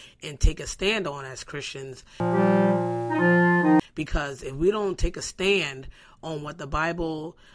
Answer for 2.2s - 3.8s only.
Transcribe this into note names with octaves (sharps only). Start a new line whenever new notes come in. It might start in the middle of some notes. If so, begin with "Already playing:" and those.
Already playing: A#2 F3
G3 G4
D#4
F3 F4
D#3 F3 D#4